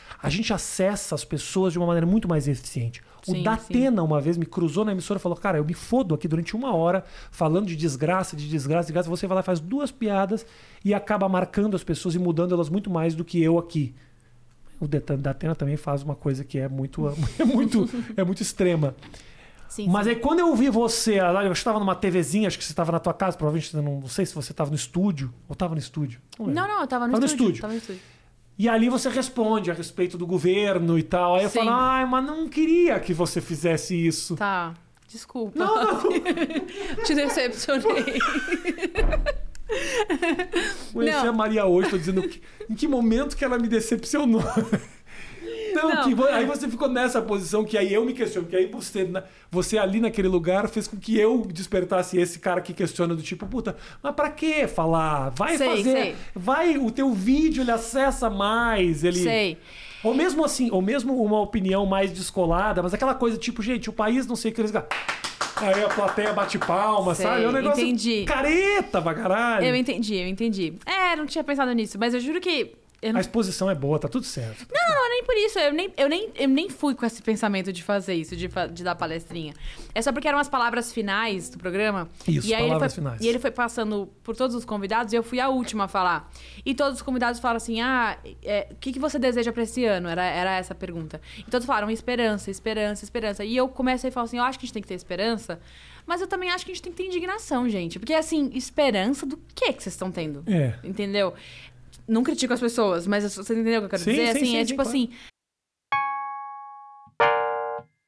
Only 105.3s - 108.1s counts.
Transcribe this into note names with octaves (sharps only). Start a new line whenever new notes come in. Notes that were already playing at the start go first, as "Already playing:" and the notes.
G#5 C#6
A#4 D5 F#5 G#5 C6 F6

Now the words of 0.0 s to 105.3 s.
a gente acessa as pessoas de uma maneira muito mais eficiente. O Sim, Datena, uma vez, me cruzou na emissora e falou: Cara, eu me fodo aqui durante uma hora falando de desgraça, de desgraça, de desgraça. Você vai lá, faz duas piadas e acaba marcando as pessoas e mudando elas muito mais do que eu aqui. O Datena também faz uma coisa que é muito, é muito, é muito extrema. Sim, Mas sim. aí quando eu vi você, eu estava numa TVzinha, acho que você estava na tua casa, provavelmente não, não sei se você estava no estúdio ou estava no estúdio. lembro. Não, não, eu tava no, Tava no estúdio, estúdio. Tava no estúdio. E ali você responde a respeito do governo e tal. Aí eu Sim. falo, ai, mas não queria que você fizesse isso. Tá. Desculpa. Não, não. Te decepcionei. Conheci Não. a Maria hoje, tô dizendo que- em que momento que ela me decepcionou. Não, Não. que aí você ficou nessa posição que aí eu me questiono, que aí você, você ali naquele lugar fez com que eu despertasse esse cara que questiona do tipo, puta, mas pra que falar? Vai Sei, fazer, sei. vai, o teu vídeo ele acessa mais, ele... Sei. Ou mesmo assim, ou mesmo uma opinião mais descolada, mas aquela coisa tipo, gente, o país não sei o que eles... Aí a plateia bate palma, Sei, sabe? É um negócio entendi. careta pra caralho. Eu entendi, eu entendi. É, não tinha pensado nisso, mas eu juro que. Não... A exposição é boa, tá tudo certo. Não, não, não, nem por isso. Eu nem, eu, nem, eu nem fui com esse pensamento de fazer isso, de, de dar palestrinha. É só porque eram as palavras finais do programa. Isso, e aí palavras ele foi, finais. E ele foi passando por todos os convidados e eu fui a última a falar. E todos os convidados falaram assim: ah, é, o que, que você deseja pra esse ano? Era, era essa a pergunta. E todos falaram esperança, esperança, esperança. E eu comecei a falar assim: eu acho que a gente tem que ter esperança. Mas eu também acho que a gente tem que ter indignação, gente. Porque, assim, esperança do que que vocês estão tendo? É. Entendeu? Não critico as pessoas, mas você entendeu o que eu quero Sim, dizer? sim, assim, sim, é tipo claro. assim,